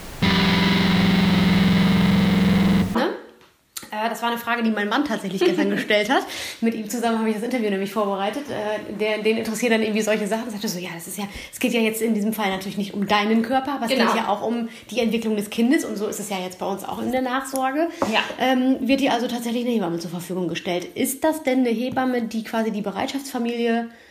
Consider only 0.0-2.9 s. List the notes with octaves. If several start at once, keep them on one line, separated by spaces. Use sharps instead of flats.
F2 G3